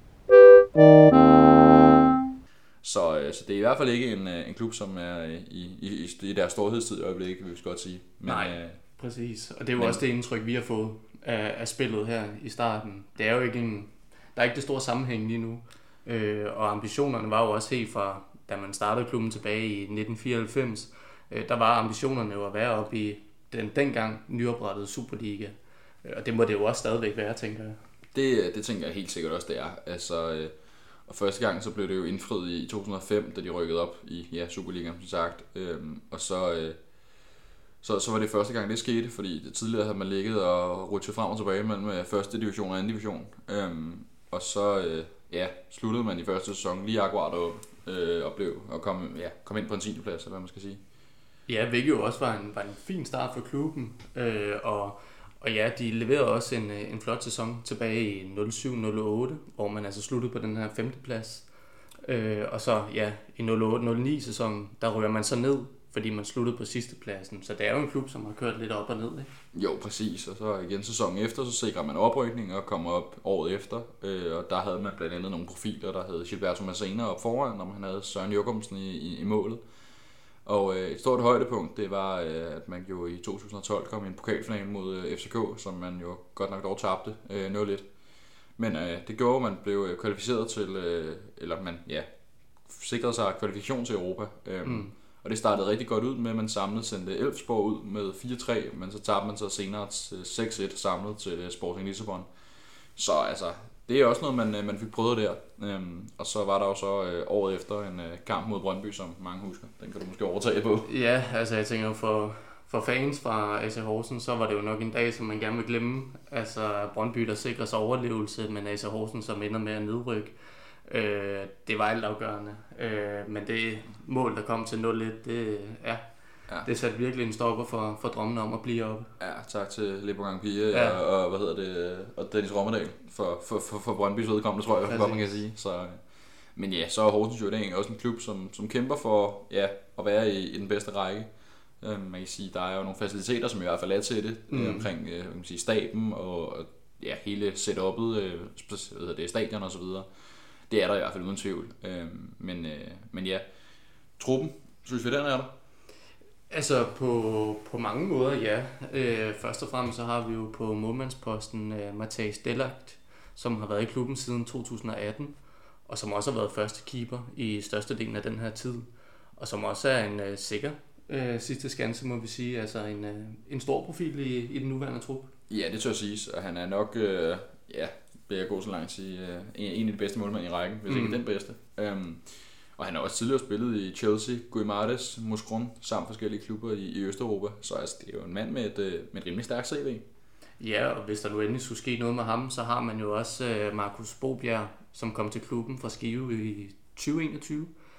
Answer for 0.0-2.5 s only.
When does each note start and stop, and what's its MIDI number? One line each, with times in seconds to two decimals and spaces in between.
0.31 0.60 67
0.31 0.59 71
0.77 1.07 51
0.77 1.10 74
1.11 2.17 39
1.11 2.39 60